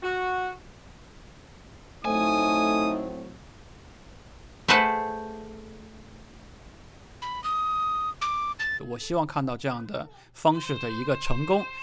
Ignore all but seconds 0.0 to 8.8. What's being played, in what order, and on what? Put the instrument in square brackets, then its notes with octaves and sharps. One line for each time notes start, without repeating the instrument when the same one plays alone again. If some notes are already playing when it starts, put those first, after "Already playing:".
[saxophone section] F#4
[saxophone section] A2 F#3 C4 [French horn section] A3 D#4 [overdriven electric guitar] G#5 [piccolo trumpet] D#6
[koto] A3 G#4 A4 B4 C5 F#5
[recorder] B5
D#6
D6
A6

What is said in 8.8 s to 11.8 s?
我希望看到这样的方式的一个成功，